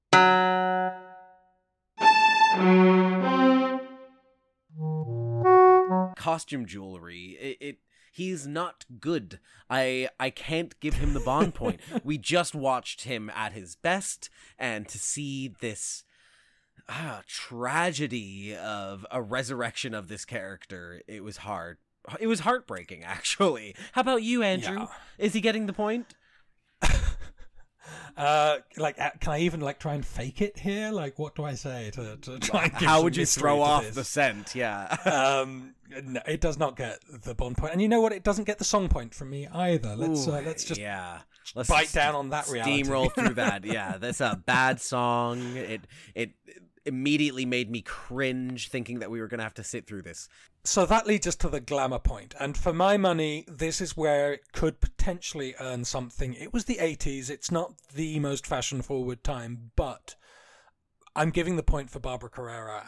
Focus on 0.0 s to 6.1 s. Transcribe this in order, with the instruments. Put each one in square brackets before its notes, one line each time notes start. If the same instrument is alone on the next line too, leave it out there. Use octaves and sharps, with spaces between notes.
[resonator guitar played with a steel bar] F#3
[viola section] A5
F#3
C4
[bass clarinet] D#3
A#2
F#4
F#3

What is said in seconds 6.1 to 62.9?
costume jewelry. It, it he's not good. I I can't give him the bond point. We just watched him at his best, and to see this. Ah, tragedy of a resurrection of this character. It was hard. It was heartbreaking, actually. How about you, Andrew? Yeah. Is he getting the point? Uh, like, uh, can I even like try and fake it here? Like, what do I say to, to try How would you throw off this? the scent? Yeah. Um, no, it does not get the Bond point, and you know what? It doesn't get the song point from me either. Let's uh, let's just yeah. Let's bite down on that reality. Steamroll through that. Yeah, that's a bad song. It it immediately made me cringe thinking that we were gonna have to sit through this. So that leads us to the glamour point. And for my money, this is where it could potentially earn something. It was the 80s. It's not the most fashion forward time, but I'm giving the point for Barbara Carrera